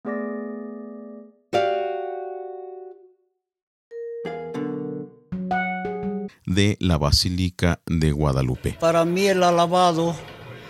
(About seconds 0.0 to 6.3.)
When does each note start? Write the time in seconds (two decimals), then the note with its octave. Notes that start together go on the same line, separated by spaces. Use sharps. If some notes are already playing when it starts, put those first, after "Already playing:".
0.05 A3 B3 G#4 D5 D6 A#6
1.53 F#4 G4 D5 F5
3.91 A#4
4.25 E2 G#4 F5
4.54 B1 B2 D3
5.32 F#3
5.51 F#5
5.85 G#4
6.03 G3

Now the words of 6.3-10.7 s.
de la Basílica de Guadalupe. Para mí el alabado